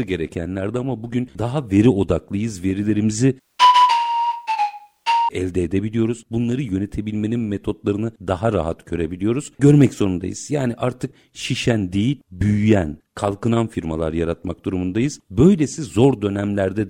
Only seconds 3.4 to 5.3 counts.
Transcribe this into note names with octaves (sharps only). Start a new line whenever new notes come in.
B5
B5
A#5
A5
G#5
A#5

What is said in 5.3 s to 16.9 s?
elde edebiliyoruz. Bunları yönetebilmenin metotlarını daha rahat görebiliyoruz. Görmek zorundayız. Yani artık şişen değil, büyüyen, kalkınan firmalar yaratmak durumundayız. Böylesi zor dönemlerde